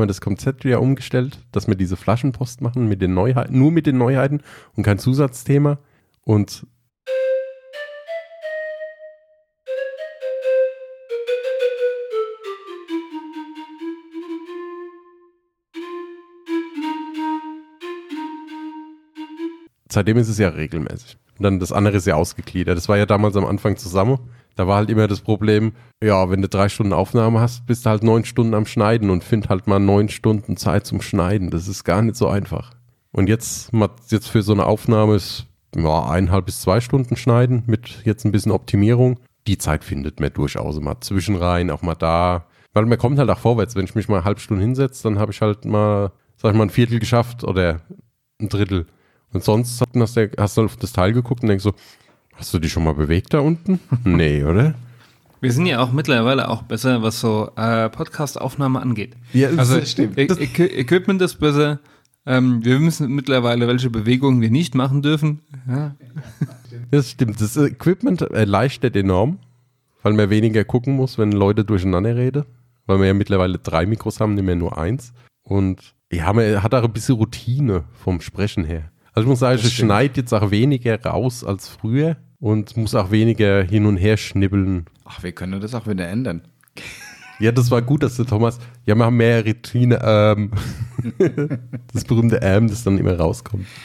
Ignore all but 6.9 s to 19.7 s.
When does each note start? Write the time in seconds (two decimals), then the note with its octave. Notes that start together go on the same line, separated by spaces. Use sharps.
7.07 C5
7.74 D5
8.07 E5
8.42 D#5
9.67 C5
9.76 C#5
9.98 D#5
10.21 C5
10.42 C5
11.09 A#4
11.27 B4
11.44 C5
11.60 B4
11.78 B4
12.11 A4
12.44 G4
12.67 F4
12.88 E4
13.11 D#4
13.33 D#4
13.55 D#4
13.79 E4
14.12 E4
14.20 F4
14.28 E4
14.46 F4
15.74 E4
15.80 F4
16.47 E4
16.75 D4
16.81 D#4
17.15 D#4
17.81 F4
18.10 D4
18.15 D#4
18.48 D#4
19.16 D#4
19.37 E4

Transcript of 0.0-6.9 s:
wir das Konzept wieder umgestellt, dass wir diese Flaschenpost machen mit den Neuheiten, nur mit den Neuheiten und kein Zusatzthema. Und